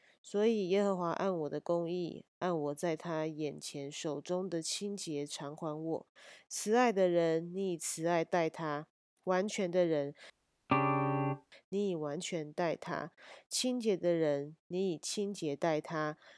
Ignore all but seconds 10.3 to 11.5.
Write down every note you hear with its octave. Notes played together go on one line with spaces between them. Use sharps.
C#3 D4 G4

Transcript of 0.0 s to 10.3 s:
所以耶和华按我的公义，按我在他眼前手中的清洁偿还我。慈爱的人，你以慈爱待他。完全的人，